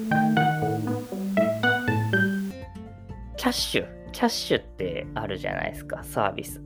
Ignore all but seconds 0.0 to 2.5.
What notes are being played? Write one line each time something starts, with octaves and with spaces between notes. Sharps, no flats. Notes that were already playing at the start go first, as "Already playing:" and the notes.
Already playing: A3
D#3 G5
D#3 F#5
A2
B3
G3
A2 E5
B3 F#5
A2 A5
G3 G6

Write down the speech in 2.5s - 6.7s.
キャッシュ、キャッシュってあるじゃないですか、サービス。